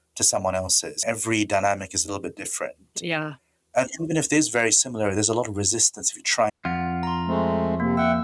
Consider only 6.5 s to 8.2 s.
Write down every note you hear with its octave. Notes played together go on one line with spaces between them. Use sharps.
F2 F4 F#5
A#5 C6
G#3 A3 C4
C3 A#3
E5 F#5 G5 E6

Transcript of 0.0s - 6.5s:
to someone else's. Every dynamic is a little bit different. Yeah. And even if it is very similar, there's a lot of resistance if you try